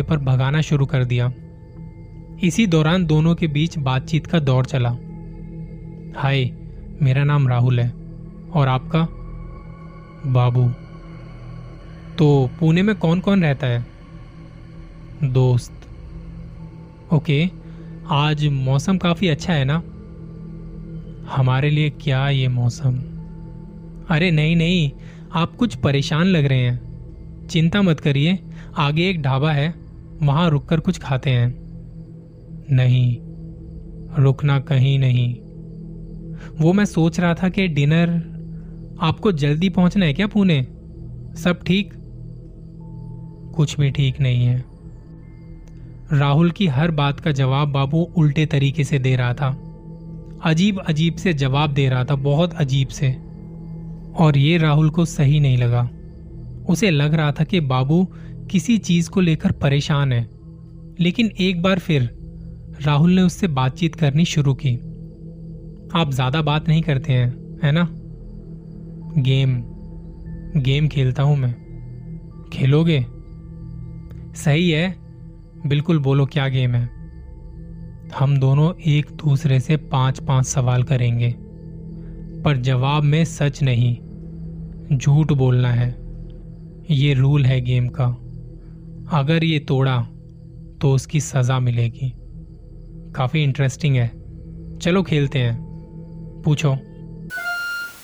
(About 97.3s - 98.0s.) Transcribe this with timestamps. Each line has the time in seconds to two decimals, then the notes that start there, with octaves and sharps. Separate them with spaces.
97.31 F#6
97.38 F5
97.45 F6